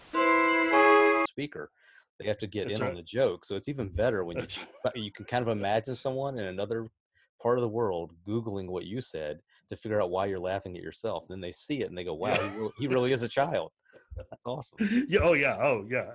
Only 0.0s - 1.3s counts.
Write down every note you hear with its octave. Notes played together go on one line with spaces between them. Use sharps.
E4 B4 C5 C6 C7
G#4 C#5 G#5 C#6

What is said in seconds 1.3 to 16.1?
speaker. They have to get That's in on the joke. So it's even better when you, you can kind of imagine someone in another part of the world Googling what you said to figure out why you're laughing at yourself. Then they see it and they go, wow, he, really, he really is a child. That's awesome. yeah. Oh yeah. Oh yeah.